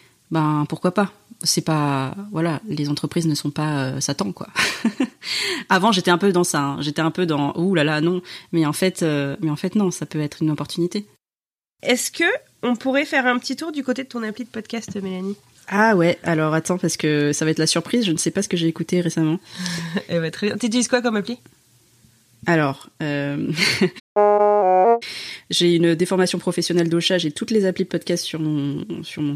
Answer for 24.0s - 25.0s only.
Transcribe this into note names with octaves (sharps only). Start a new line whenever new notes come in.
G#3
G#3
F#3
A#3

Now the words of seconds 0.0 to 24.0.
ben pourquoi pas? C'est pas voilà, les entreprises ne sont pas euh, Satan quoi. Avant j'étais un peu dans ça, hein. j'étais un peu dans ouh là là non, mais en fait mais en fait non, ça peut être une opportunité. Est-ce que on pourrait faire un petit tour du côté de ton appli de podcast, Mélanie? Ah ouais, alors attends, parce que ça va être la surprise, je ne sais pas ce que j'ai écouté récemment. eh ben, très bien. Tu utilises quoi comme appli? Alors, euh,